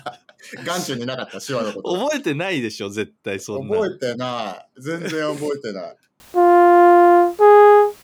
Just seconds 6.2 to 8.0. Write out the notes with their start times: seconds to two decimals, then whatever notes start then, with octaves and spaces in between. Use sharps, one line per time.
6.36 F4
7.40 G#4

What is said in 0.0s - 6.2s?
眼中になかった、手話のこと。覚えてないでしょ、絶対そんな。覚えてない。全然覚えてない。